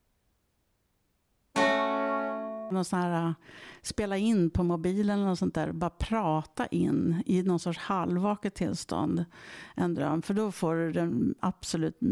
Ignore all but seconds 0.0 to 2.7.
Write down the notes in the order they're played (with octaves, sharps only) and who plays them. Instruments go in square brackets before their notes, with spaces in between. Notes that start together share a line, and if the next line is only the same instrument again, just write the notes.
[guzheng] A3 F#4 [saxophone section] C#4